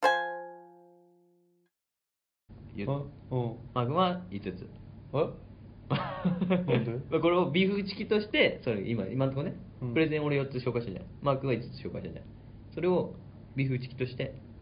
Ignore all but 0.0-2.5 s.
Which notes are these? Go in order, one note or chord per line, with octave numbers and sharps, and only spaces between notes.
F3 C5 G#5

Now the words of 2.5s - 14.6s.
言あううん。マー君は5つ。なんでまあこれをビーフチキとしてそれ今今のところね、うん。プレゼン俺4つ紹介したじゃん。マー君は5つ紹介したじゃん。それをビーフチキとして